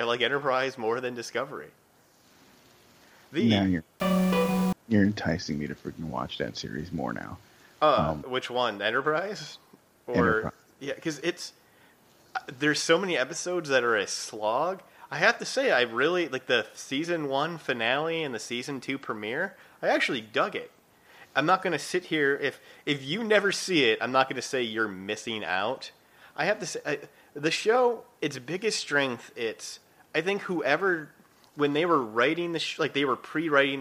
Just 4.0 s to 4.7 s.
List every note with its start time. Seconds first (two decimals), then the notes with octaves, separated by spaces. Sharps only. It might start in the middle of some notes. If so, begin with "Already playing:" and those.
4.01 F#3 D5
4.32 B4
4.48 F#3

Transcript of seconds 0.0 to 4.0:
like Enterprise more than Discovery. The Now you're